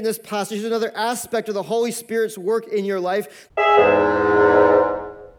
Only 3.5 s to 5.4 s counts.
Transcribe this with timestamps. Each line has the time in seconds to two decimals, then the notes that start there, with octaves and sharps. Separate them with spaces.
3.58 G#4 E5
3.77 E2 G#2